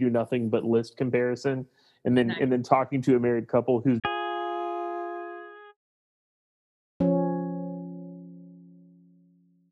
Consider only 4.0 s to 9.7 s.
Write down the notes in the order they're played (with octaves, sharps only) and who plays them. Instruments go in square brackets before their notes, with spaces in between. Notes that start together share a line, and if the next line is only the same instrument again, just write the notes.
[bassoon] F4 [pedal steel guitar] G#4
[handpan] F3 C#4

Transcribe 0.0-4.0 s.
do nothing but list comparison and then Nice. and then talking to a married couple who's